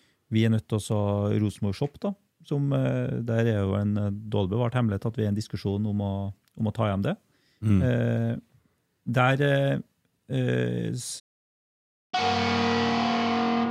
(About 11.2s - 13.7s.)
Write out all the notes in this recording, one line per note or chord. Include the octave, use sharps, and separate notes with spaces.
A#3 F#4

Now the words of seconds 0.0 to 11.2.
vi er nødt til å ha Rosenborg Shop, da. Som, eh, der er jo en eh, dårlig bevart hemmelighet at vi er i en diskusjon om å, om å ta hjem det. Eh, der eh, eh,